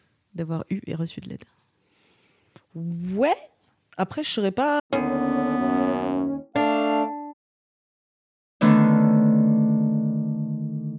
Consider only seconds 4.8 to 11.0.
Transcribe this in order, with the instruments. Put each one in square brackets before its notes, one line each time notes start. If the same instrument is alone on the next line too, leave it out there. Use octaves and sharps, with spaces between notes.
[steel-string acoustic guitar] D#2 [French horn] D3 [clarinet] B3 [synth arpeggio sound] C#4
[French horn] F#2
[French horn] A3 [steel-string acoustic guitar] D4 [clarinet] F5
[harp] D3 D#3 A3 B3 C#4 D4